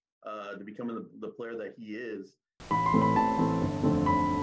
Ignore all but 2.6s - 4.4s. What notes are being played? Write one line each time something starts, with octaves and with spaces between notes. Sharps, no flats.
A1 B5
C6
A2 E3 A3 C4
B5
A1 A5
A2 E3 A3 C4
G1
F2 D3 A3 C4
G1 B5